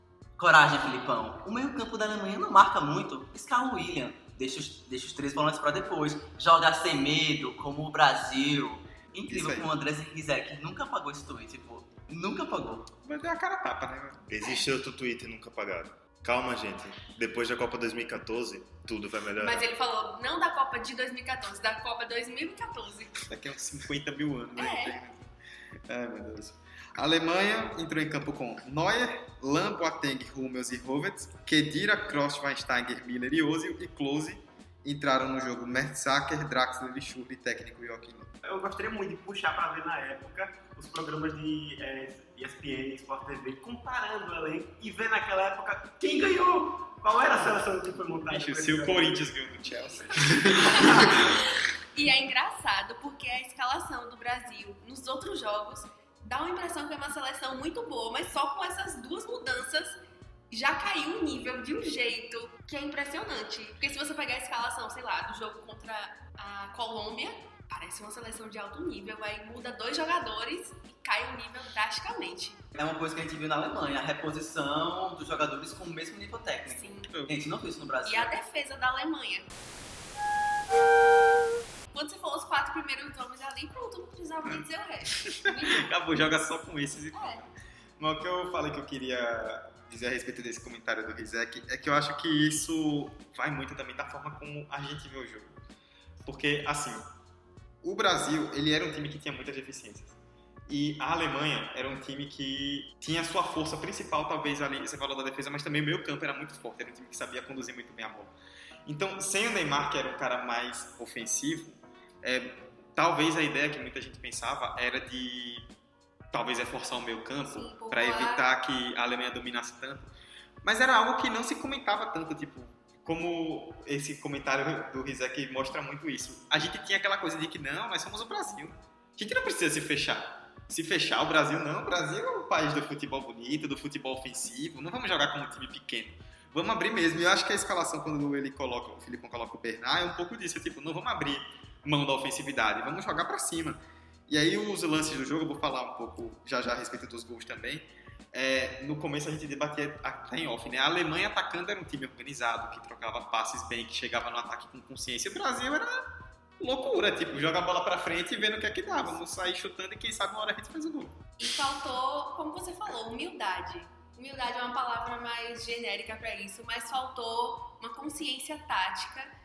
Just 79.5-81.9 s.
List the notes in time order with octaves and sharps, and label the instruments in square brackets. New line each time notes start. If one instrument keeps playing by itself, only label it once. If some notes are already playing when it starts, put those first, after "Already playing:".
[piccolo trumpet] G#5
[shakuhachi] A#4 [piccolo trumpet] G5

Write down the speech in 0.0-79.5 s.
Coragem, Filipão. O meio-campo da Alemanha não marca muito. Escala o William. Deixa os, deixa os três volantes pra depois. Joga sem medo, como o Brasil. Incrível como o André Rizek nunca apagou esse tweet, pô. Nunca apagou. Mas deu a cara tapa, né? Existe outro Twitter nunca apagado. Calma, gente. Depois da Copa 2014, tudo vai melhorar. Mas ele falou, não da Copa de 2014, da Copa 2014. Daqui a uns 50 mil anos. É. Né? Ai, meu Deus. A Alemanha entrou em campo com Neuer, Lahm, Boateng, Hummels e Hovetz, Kedira, Kroos, Schweinsteiger, Miller e Ozil e Klose entraram no jogo Mertzacker, Draxler e Schürrle, técnico Joachim Löw. Eu gostaria muito de puxar pra ver na época os programas de é, ESPN, Sport TV, comparando o elenco e ver naquela época quem ganhou, qual era a seleção que foi montada. Bicho, se o. Corinthians ganhou do Chelsea. E é engraçado porque a escalação do Brasil nos outros jogos dá uma impressão que é uma seleção muito boa, mas só com essas duas mudanças já caiu o nível de um jeito que é impressionante. Porque se você pegar a escalação, sei lá, do jogo contra a Colômbia, parece uma seleção de alto nível, aí muda dois jogadores e cai o nível drasticamente. É uma coisa que a gente viu na Alemanha, a reposição dos jogadores com o mesmo nível técnico. Sim. A gente não viu isso no Brasil. E a defesa da Alemanha.